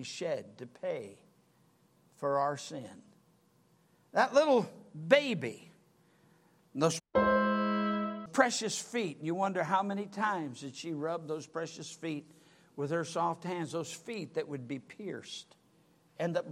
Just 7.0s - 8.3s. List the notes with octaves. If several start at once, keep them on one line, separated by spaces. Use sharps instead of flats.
G#3 E4 C5